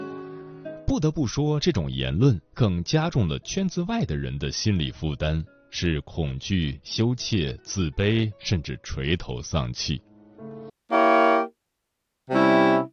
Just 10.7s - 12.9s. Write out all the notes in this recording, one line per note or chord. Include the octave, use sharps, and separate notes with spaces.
A#3 E4 G4 A#4 C#5
C3 G3 C#4 E4